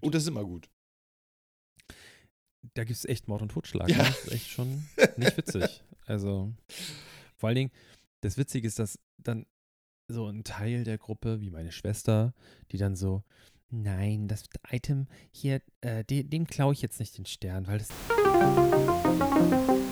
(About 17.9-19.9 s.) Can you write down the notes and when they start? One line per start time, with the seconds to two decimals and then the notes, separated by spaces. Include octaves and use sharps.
18.10 A#4
18.18 G#4
18.25 C#2 G4
18.34 F4
18.41 C#3 G3 G4
18.57 C#2 F4
18.72 C#3 G3 D#4
18.88 F2 F4
19.05 C3 F3 D#4
19.20 F2 C#4
19.32 C#4
19.36 C3 F3 D#4
19.52 G#1 C4
19.69 G3 C4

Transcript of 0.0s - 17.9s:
Oh, das ist immer gut. da gibt es echt Mord und Totschlag. Ja. ne? Das ist echt schon nicht witzig. Also, vor allen Dingen, das Witzige ist, dass dann so ein Teil der Gruppe, wie meine Schwester, die dann so, nein, das Item hier, äh, de, dem klaue ich jetzt nicht den Stern, weil das